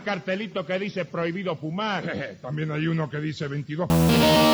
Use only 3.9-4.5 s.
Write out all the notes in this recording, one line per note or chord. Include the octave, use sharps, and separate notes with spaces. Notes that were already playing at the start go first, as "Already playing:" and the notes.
Already playing: E2
A#3
D#4
A#3